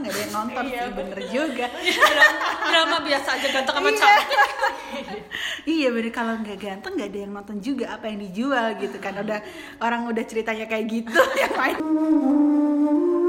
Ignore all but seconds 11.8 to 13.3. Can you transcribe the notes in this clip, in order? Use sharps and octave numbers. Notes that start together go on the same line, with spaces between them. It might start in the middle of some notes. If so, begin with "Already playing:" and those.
Already playing: D#4
D4
C4
D4
F4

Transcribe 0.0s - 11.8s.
nggak ada yang nonton Iya, sih bener juga. Drama, drama biasa aja ganteng sama Iya. cantik iya bener. Kalau nggak ganteng nggak ada yang nonton juga apa yang dijual gitu kan. Udah orang udah ceritanya kayak gitu yang lain